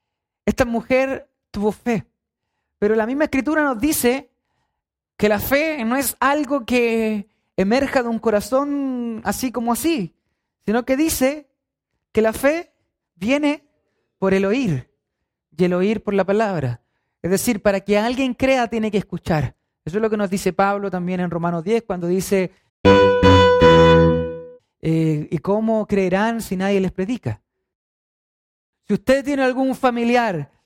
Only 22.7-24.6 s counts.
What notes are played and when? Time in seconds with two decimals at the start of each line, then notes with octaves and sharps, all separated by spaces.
22.85 G2 B4
23.23 F#2 B4
23.61 E2 B4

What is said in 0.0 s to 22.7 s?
esta mujer tuvo fe. Pero la misma escritura nos dice que la fe no es algo que emerja de un corazón así como así, sino que dice que la fe viene por el oír y el oír por la palabra. Es decir, para que alguien crea tiene que escuchar. Eso es lo que nos dice Pablo también en Romanos 10 cuando dice,